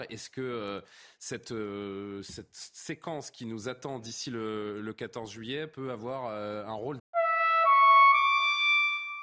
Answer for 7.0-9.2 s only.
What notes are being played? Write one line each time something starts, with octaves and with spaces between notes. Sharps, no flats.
E5
C#6
D6